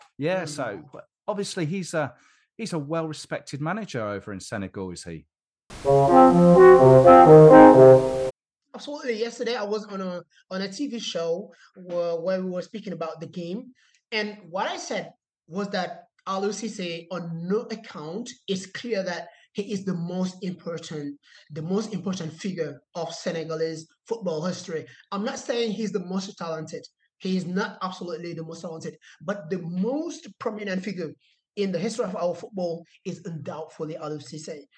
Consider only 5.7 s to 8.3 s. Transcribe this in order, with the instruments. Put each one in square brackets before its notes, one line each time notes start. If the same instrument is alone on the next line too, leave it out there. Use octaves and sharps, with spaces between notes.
[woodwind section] C#3
F3 C4
F3
C4 F#4
C3
F3 C4
D#3
G#3 C4 D#4
C3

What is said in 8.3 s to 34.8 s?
Absolutely. Yesterday, I was on a on a TV show where, where we were speaking about the game, and what I said was that Aliou Cisse, on no account, is clear that he is the most important, the most important figure of Senegalese football history. I'm not saying he's the most talented. He is not absolutely the most talented, but the most prominent figure in the history of our football is undoubtedly Aliou Cisse.